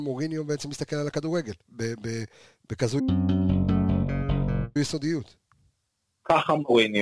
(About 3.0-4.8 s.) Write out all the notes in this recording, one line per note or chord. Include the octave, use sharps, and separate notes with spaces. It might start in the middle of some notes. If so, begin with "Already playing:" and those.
Already playing: C4
F#2
F#2
F#1
F#2 A3
F#1
C#3
F#1
A#2